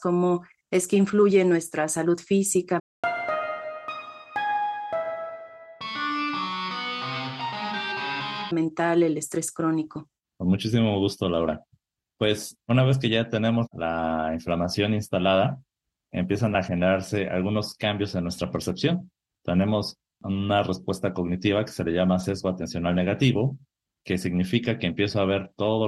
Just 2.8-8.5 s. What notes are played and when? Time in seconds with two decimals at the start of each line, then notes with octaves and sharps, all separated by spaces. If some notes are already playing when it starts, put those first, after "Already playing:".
3.04 F5
3.28 D#5
3.88 D#6
4.36 G#5
4.93 E5
5.81 A3
5.95 D4
6.34 F#3
6.71 B3
7.02 C3
7.41 A#5
7.53 G#3
7.74 G4
7.97 C#3
8.20 G#3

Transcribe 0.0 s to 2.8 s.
cómo es que influye nuestra salud física,